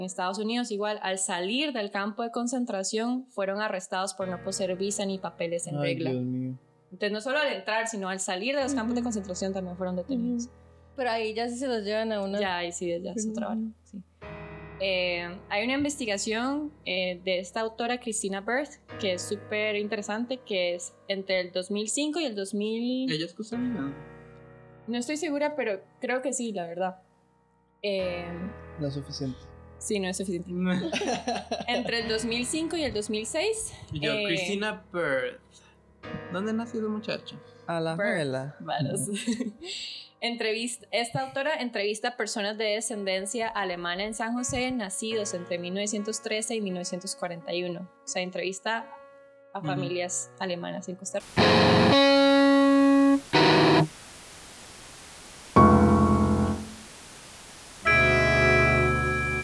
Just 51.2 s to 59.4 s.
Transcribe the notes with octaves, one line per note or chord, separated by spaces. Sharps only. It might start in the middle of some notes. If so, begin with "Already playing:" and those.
F#2 A#2 E3 A3 G#4 C5
C#4 C#5
D#3 D#4 E4 F#4 G4 B4
F1 C#2 C#6
D2 G#2 B2 G#3 E5 E6 G#6 D7